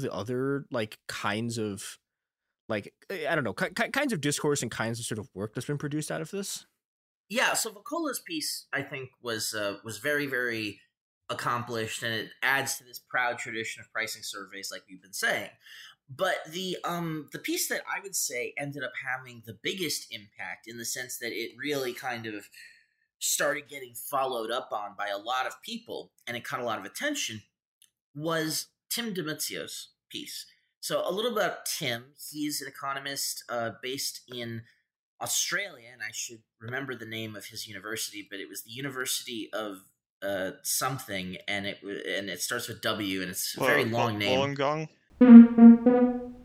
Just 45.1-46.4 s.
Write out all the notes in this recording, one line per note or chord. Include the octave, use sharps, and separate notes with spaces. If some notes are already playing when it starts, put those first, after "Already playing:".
B3
A#3
A#3
B3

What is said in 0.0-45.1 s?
the other like kinds of like I don't know, kinds of discourse and kinds of sort of work that's been produced out of this. Yeah, so Vokola's piece, I think, was uh, was very very accomplished, and it adds to this proud tradition of pricing surveys, like we've been saying. But the um the piece that I would say ended up having the biggest impact in the sense that it really kind of started getting followed up on by a lot of people, and it caught a lot of attention, was Tim Di Muzio's piece. So a little about Tim. He's an economist uh, based in Australia, and I should remember the name of his university, but it was the University of uh, something, and it and it starts with W, and it's a very long name. Wollongong.